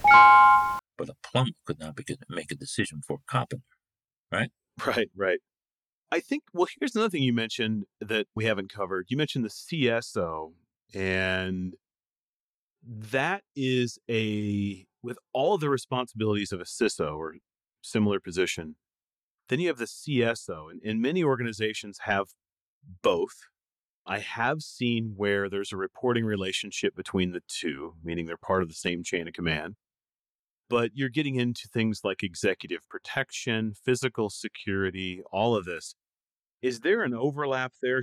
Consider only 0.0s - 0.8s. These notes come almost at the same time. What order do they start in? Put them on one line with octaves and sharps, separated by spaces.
G#5 C#7 F6 C6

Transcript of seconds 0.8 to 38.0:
but a plumber could not make a decision for a carpenter, right? Right, right. I think, well, here's another thing you mentioned that we haven't covered. You mentioned the CSO, and that is a with all the responsibilities of a CISO or similar position, then you have the CSO, and, and many organizations have both. I have seen where there's a reporting relationship between the two, meaning they're part of the same chain of command. But you're getting into things like executive protection, physical security, all of this. Is there an overlap there?